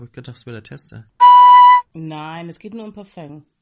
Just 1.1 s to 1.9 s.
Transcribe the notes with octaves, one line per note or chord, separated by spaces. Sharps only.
B5